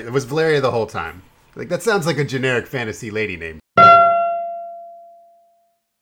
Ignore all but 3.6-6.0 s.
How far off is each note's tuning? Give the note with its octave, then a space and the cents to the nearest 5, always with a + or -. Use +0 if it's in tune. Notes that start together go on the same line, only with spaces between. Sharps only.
F5 -35